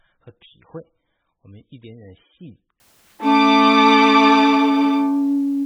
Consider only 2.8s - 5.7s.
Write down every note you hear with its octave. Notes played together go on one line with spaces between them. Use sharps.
A3 C#4 D6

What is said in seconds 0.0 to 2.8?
和体会，我们一点点细